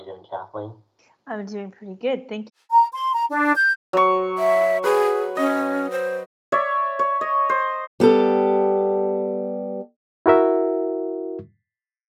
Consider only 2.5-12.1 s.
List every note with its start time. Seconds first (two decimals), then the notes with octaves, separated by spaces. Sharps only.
2.70 A#5
2.93 C6
3.14 A#5
3.30 D4
3.56 G6
3.93 F#3 C5 C#6
4.38 E5
4.84 G#4 B4
5.37 C#4 D#5
5.91 C5
6.52 C#5 D5 E5
6.99 C#5
7.21 D#5
7.50 C5
8.00 G3 B3 G4 A4
10.26 E4 F#4 A#4 E5